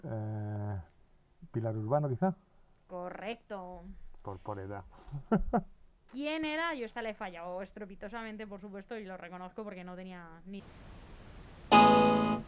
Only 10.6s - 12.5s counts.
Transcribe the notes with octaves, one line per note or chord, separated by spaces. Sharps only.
A1 G#3 B3 G#4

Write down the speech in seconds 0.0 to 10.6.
Eh, Pilar Urbano, quizá. Correcto. Por, por edad. ¿Quién era? Yo esta le he fallado estropitosamente, por supuesto, y lo reconozco porque no tenía ni